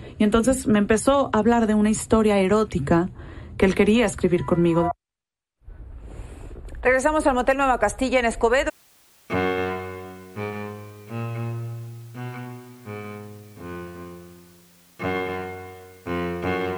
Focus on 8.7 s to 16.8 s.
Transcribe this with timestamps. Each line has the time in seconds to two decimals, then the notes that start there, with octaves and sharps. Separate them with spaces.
9.30 F#2
10.36 G#2
11.08 A#2
12.15 B2
12.86 G#2
13.58 F2
15.00 F#2
16.07 F2
16.43 F#2